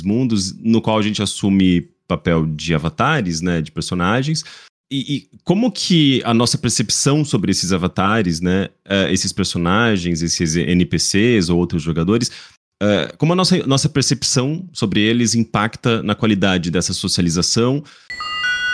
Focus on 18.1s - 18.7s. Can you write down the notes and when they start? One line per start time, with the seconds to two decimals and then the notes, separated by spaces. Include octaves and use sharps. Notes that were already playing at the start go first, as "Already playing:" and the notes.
Already playing: B6
18.20 D#6
18.44 F#6